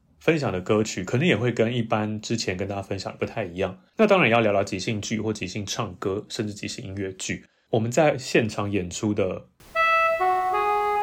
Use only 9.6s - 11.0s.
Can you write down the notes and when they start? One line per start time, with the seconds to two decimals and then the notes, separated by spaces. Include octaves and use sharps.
9.75 E5
10.20 F#4
10.53 G#4